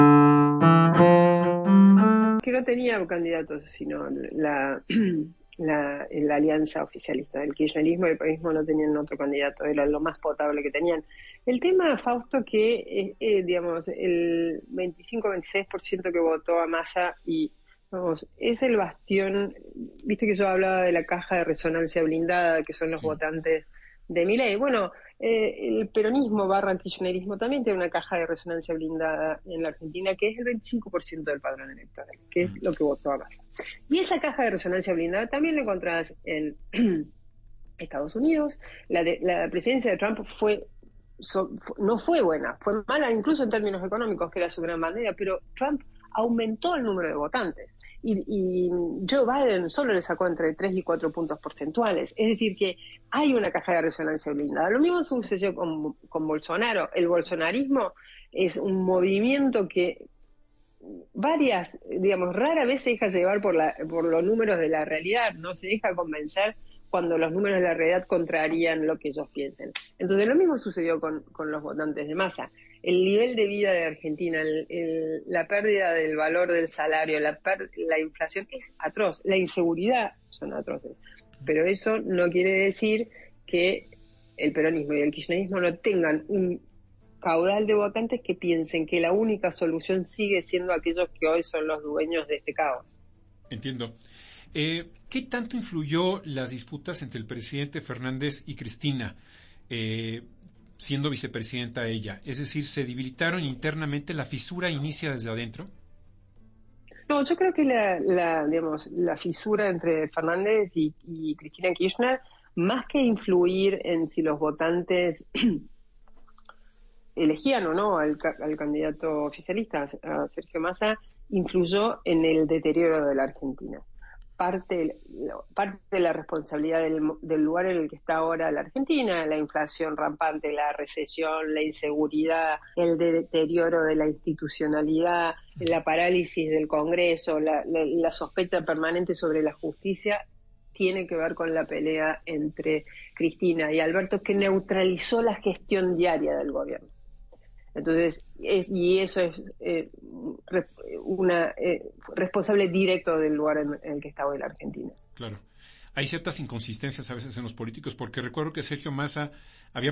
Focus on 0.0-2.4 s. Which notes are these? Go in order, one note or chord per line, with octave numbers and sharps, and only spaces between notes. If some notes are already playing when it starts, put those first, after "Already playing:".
Already playing: D3
E3
F3
G3
A3